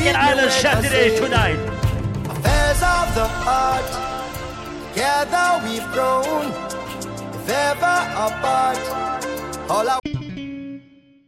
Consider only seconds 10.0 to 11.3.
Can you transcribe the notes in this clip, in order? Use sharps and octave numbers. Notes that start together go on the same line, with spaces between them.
D4
B2
D4
F#3
C#4